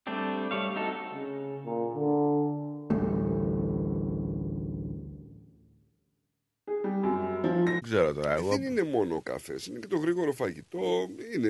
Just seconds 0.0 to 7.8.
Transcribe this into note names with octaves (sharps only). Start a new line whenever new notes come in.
G3 A3 C4 D4 G4
G3 A3 C#5 F5
C4 D#4 F#4 A4
C#3
A#2
D3
A1 D2 G3 A3
G#4
G3
F#2
F3
A#6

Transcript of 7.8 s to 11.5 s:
ξέρω τώρα. Εγώ... Ε, Δεν είναι μόνο ο καφές, είναι και το γρήγορο φαγητό, είναι